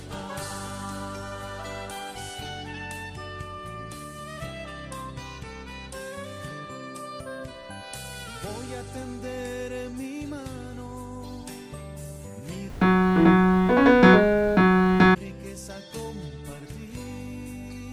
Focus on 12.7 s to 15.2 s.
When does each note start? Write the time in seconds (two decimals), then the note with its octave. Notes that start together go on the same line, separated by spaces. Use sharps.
12.81 F#3
13.16 E3
13.25 F#3
13.69 B3
13.77 C#4
13.86 B3
14.03 F#3
14.13 G#3
14.57 F#3
15.00 F#3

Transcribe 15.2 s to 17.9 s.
riqueza compartir,